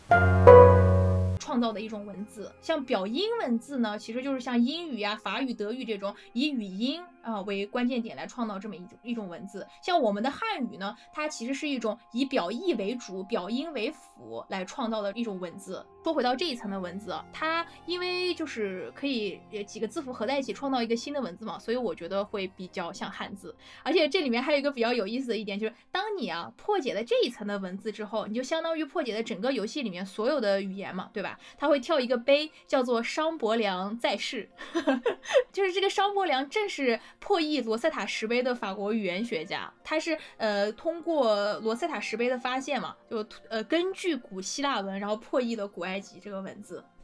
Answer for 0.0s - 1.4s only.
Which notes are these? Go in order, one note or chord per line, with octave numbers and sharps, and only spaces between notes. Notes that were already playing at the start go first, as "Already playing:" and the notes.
F#2 F5
B4 C#5 B5